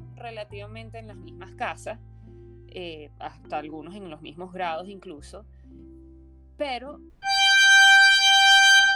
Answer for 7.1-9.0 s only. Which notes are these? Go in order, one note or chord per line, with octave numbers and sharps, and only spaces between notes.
G5 G6